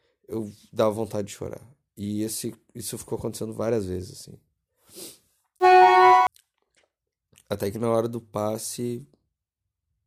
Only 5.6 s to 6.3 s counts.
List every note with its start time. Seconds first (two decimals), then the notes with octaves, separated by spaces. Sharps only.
5.62 F#4 G#5
5.81 A#5
5.87 F#4
6.01 B5